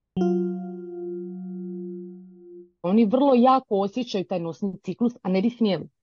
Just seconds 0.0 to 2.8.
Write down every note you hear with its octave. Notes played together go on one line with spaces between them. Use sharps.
F#3 F4